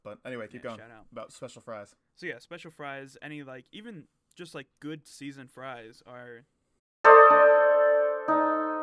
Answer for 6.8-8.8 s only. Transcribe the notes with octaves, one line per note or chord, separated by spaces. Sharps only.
A4 C5 D5 D#5
D4
D#4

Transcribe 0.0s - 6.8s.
But anyway, keep Yeah, going shout out. about special fries. So yeah, special fries. Any like even just like good seasoned fries are